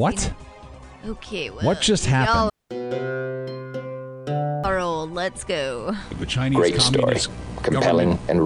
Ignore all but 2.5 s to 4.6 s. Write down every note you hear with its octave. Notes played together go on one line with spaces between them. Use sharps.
B2
C3
C6
C4
D3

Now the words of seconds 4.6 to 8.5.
are old. Let's go. The Chinese Great story. Compelling government and